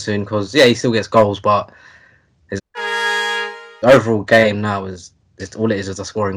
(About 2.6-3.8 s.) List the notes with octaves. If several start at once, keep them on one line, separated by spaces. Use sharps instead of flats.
G#3 G#4 A#4 G#6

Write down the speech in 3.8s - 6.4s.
overall game now is, it's, all it is is just scoring